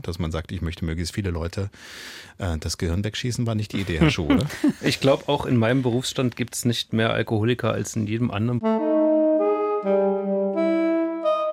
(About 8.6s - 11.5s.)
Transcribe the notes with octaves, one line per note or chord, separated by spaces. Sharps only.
A3
D#4
G#4
G3
G3
E4
D#5